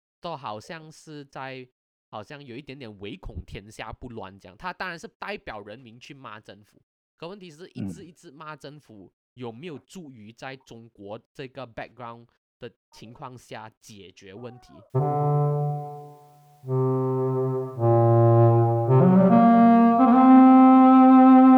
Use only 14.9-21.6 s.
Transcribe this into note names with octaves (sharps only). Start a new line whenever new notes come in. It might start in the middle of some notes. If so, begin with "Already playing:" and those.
C3
D3
C3
A#2
C3
F#3
G3
A#3
C4
A#3
C4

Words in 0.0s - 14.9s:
都好像是在好像有一点点唯恐天下不乱这样。他当然是代表人民去骂政府，可问题是一直一直骂政府，有没有助于在中国这个 background？的情况下解决问题，